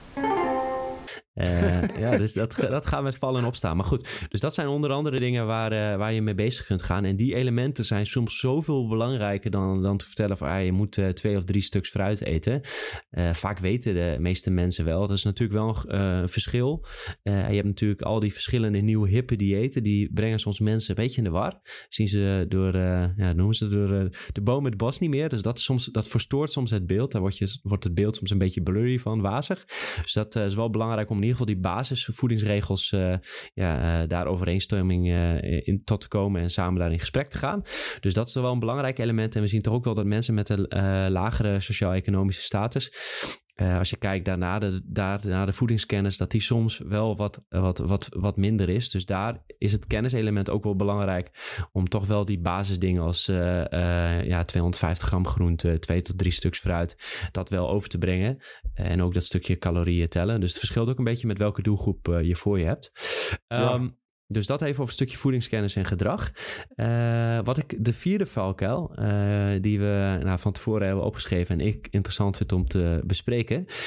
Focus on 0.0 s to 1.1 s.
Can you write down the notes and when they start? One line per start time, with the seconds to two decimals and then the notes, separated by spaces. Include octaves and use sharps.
0.17 C#4
0.24 A4
0.30 G4
0.37 F4
0.43 C4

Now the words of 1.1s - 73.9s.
Ja, dus dat, dat gaat met vallen en opstaan. Maar goed, dus dat zijn onder andere dingen waar, uh, waar je mee bezig kunt gaan. En die elementen zijn soms zoveel belangrijker dan, dan te vertellen van ah, je moet uh, twee of drie stuks fruit eten. Vaak weten de meeste mensen wel. Dat is natuurlijk wel een verschil. je hebt natuurlijk al die verschillende nieuwe hippe diëten. Die brengen soms mensen een beetje in de war. Zien ze door, ja, noemen ze door de boom het bos niet meer. Dus dat, soms, dat verstoort soms het beeld. Daar wordt, je, wordt het beeld soms een beetje blurry van, wazig. Dus dat is wel belangrijk om ieder geval die basisvoeding voedingsregels uh, ja, uh, daar overeenstemming uh, in tot te komen en samen daar in gesprek te gaan. Dus dat is wel een belangrijk element. En we zien toch ook wel dat mensen met een lagere sociaal-economische status uh, als je kijkt daarna de, daar, naar de voedingskennis, dat die soms wel wat, wat, wat, wat minder is. Dus daar is het kenniselement ook wel belangrijk om toch wel die basisdingen als uh, uh, ja, 250 gram groente, 2 tot 3 stuks fruit, dat wel over te brengen. En ook dat stukje calorieën tellen. Dus het verschilt ook een beetje met welke doelgroep je voor je hebt. Um, ja. Dus dat even over een stukje voedingskennis en gedrag. Uh, wat ik, de vierde valkuil, uh, die we nou, van tevoren hebben opgeschreven en ik interessant vind om te bespreken.